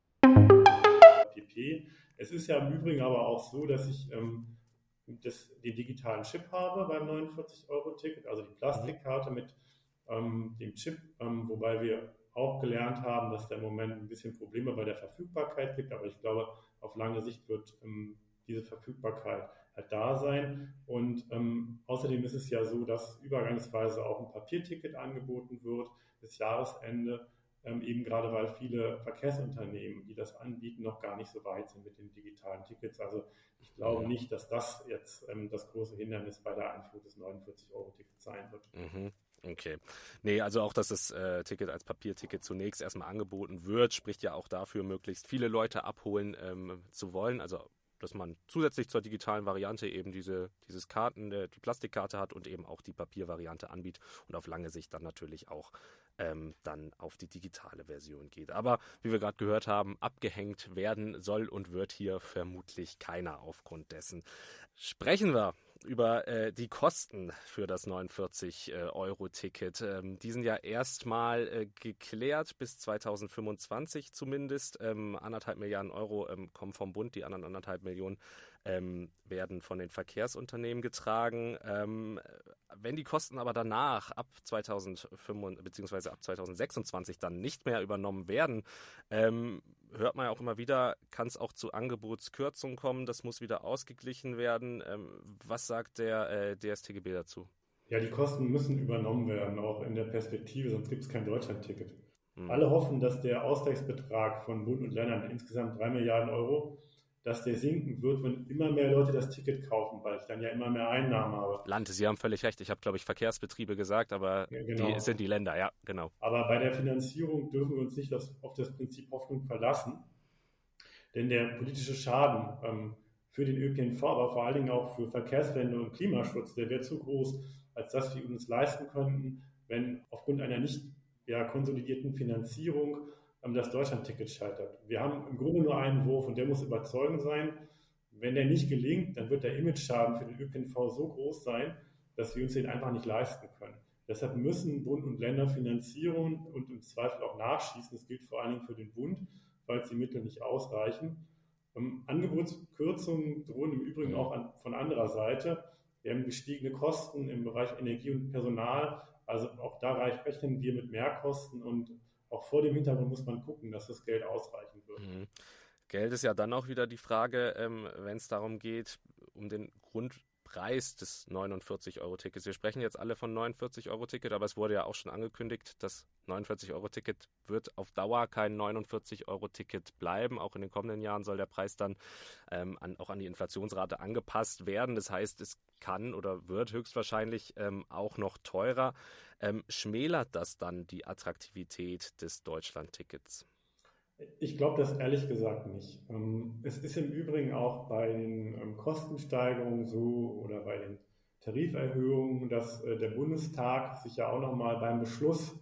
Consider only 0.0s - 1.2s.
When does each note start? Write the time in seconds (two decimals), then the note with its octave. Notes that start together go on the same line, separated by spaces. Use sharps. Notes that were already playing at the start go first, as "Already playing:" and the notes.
0.23 C4
0.36 G#2
0.50 G4
0.66 G5
0.84 G#4
1.02 E5